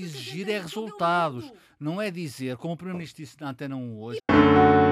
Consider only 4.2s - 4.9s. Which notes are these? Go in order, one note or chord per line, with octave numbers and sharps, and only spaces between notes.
F#2 D3 A3
F#4